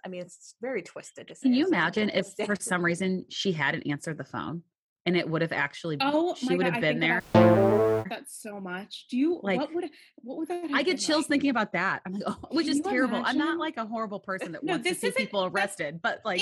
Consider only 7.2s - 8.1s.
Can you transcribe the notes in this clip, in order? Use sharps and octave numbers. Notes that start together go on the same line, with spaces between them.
A2 F3
G3
G#3
A3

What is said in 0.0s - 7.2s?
I mean, it's very twisted to say. Can you it's such a imagine if for some reason she hadn't answered the phone and it would have actually Oh, she my would God, have I been think there.